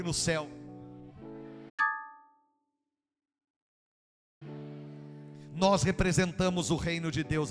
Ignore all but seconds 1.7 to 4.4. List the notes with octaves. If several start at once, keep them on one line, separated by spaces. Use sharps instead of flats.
A5 D6 D#6 G#6 A6